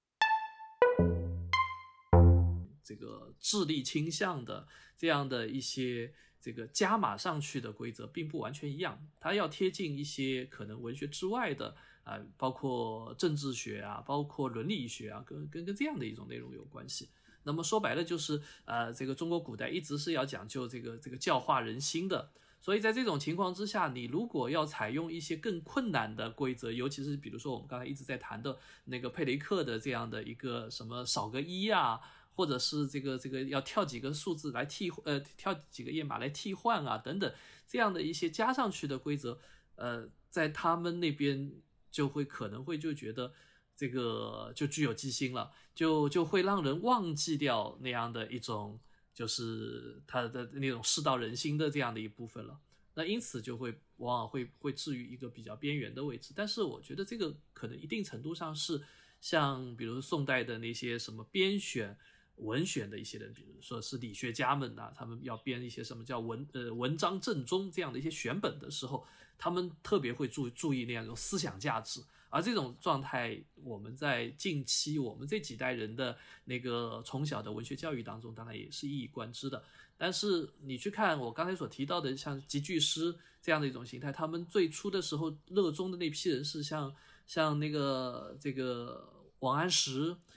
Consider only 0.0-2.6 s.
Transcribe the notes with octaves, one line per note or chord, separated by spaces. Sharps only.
A5
B4
F2
C6
F2